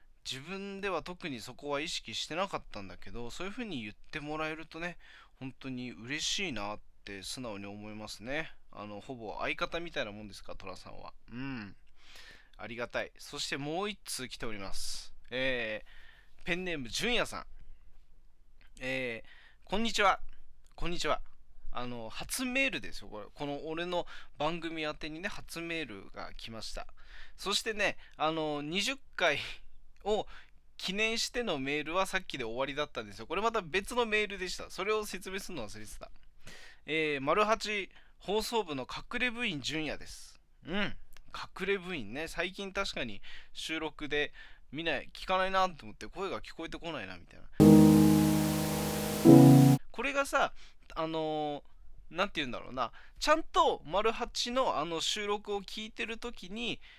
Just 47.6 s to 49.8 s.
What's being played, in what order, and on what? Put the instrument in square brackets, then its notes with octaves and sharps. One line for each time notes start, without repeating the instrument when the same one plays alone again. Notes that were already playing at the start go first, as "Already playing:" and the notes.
Already playing: [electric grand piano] E2 D#3 G#3 D#4
C#3 E3 B3 E4